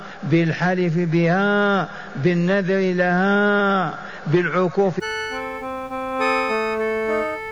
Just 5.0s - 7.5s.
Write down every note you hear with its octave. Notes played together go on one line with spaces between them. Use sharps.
A4 F#6
C4
C4
C4
A4 D#6
A3
A4
D#4